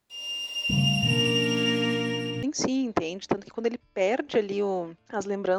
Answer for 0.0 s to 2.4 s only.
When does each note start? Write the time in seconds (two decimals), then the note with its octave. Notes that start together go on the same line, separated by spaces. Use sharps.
0.15 F7
0.69 C#3 G3 A3
1.03 B2 F3 A#3 C#4 D4 A#4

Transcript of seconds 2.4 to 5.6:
em si, entende? Tanto que quando ele perde ali o, as lembranças